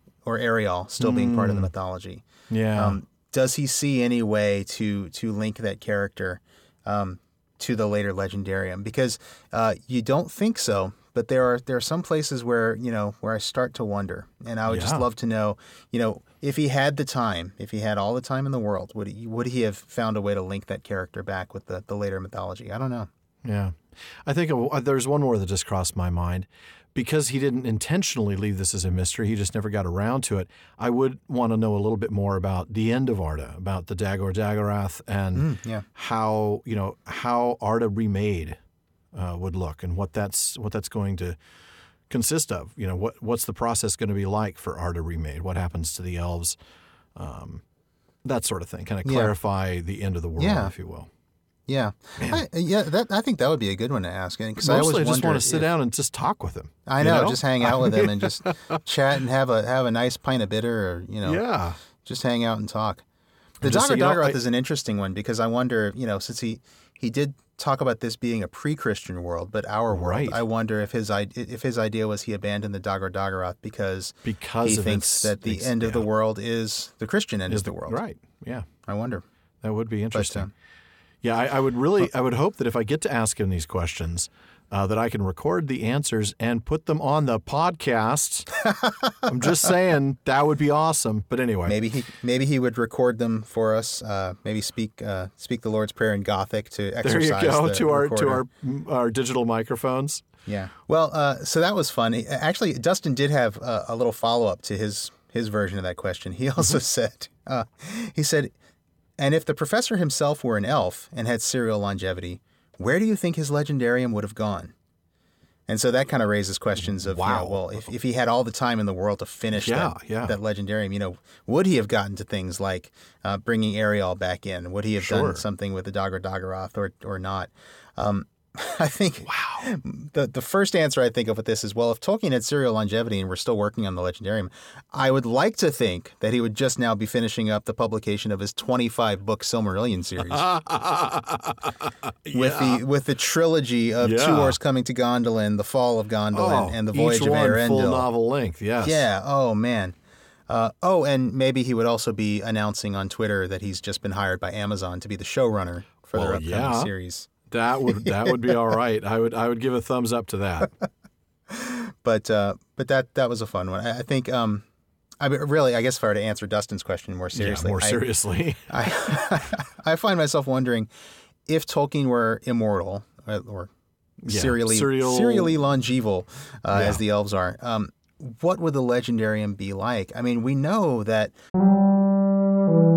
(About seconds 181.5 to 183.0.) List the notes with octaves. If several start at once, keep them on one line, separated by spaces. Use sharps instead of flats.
F#3
G3
E3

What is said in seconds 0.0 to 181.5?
or Eriol still being part of Hmm. the mythology. yeah Um, does he see any way to to link that character um, to the later legendarium? Because uh, you don't think so, but there are there are some places where you know where I start to wonder, and I would just love to know, you know, if he had the time, if he had all the time in the world, would he would he have found a way to link that character back with the the later mythology? I don't know. Yeah. I think of, there's one more that just crossed my mind. Because he didn't intentionally leave this as a mystery, he just never got around to it. I would want to know a little bit more about the end of Arda, about the Dagor Dagorath, and yeah. how you know how Arda remade uh, would look, and what that's what that's going to consist of. You know, what what's the process going to be like for Arda remade? What happens to the elves? Um, that sort of thing. Kind of Yeah. clarify the end of the world, Yeah. if you will. Yeah, I, yeah. That I think that would be a good one to ask, because I always I just want to sit if- down and just talk with him. I you know, just hang out with him and just chat and have a have a nice pint of bitter, or you know, Yeah. just hang out and talk. The And just Dagor say, you know, Dagorath I- is an interesting one because I wonder, you know, since he he did talk about this being a pre-Christian world, but our world, Right. I wonder if his if his idea was he abandoned the Dagor Dagorath because Because he thinks that the end of the world is the Christian end is of the world. Right. Yeah. I wonder. That would be interesting. um, yeah, I, I would really, I would hope that if I get to ask him these questions, uh, that I can record the answers and put them on the podcast. I'm just saying that would be awesome. But anyway, Maybe he maybe he would record them for us. Uh, maybe speak uh, speak the Lord's Prayer in Gothic to exercise. there you go the to our to our our digital microphones. Yeah. Well, uh, so that was fun. Actually, Dustin did have a, a little follow up to his his version of that question. He also Mm-hmm. said, uh, he said, and if the professor himself were an elf and had serial longevity, where do you think his legendarium would have gone? And so that kind of raises questions of, you know, Wow. well, if, if he had all the time in the world to finish Yeah, that, yeah. that legendarium, you know, would he have gotten to things like uh, bringing Eriol back in? Would he have Sure. done something with the Dagor Dagorath or, or not? Um, I think wow. The the first answer I think of with this is well, if Tolkien had serial longevity and we're still working on the Legendarium, I would like to think that he would just now be finishing up the publication of his 25 book Silmarillion series with the with the trilogy of Yeah. Tuor's Coming to Gondolin, The Fall of Gondolin, and The Voyage Oh, of one Eärendil. full novel length. Yes. Yeah. Oh man. Uh, oh, and maybe he would also be announcing on Twitter that he's just been hired by Amazon to be the showrunner for their upcoming yeah. series. That would that would be all right. I would I would give a thumbs up to that. But uh, but that that was a fun one. I, I think. Um, I mean, really, I guess if I were to answer Dustin's question more seriously, yeah, more seriously. I, I find myself wondering if Tolkien were immortal uh, or Yeah, serially serial- serially longeval, uh, Yeah. as the elves are. Um, what would the legendarium be like? I mean, we know that